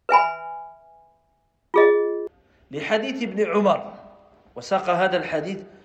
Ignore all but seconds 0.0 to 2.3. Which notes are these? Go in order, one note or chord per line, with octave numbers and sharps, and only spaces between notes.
B4 E5 G#5 B5
F4 G#4 D#5